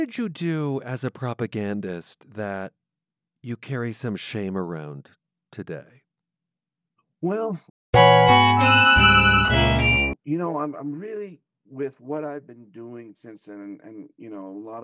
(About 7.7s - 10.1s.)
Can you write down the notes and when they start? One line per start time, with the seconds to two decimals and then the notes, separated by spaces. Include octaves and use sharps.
7.94 A#2 E3 B4 C#5 F#5 G#5 B5
8.29 G#2 B3 F#4 G#5 B5
8.61 C4 E6 F#6 D#7
8.96 C#2 G#2 G3 D7
9.50 C#2 A#2 A#3 E5
9.81 D7 F7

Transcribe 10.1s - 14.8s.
you know, I'm I'm really with what I've been doing since then, and, and you know, a lot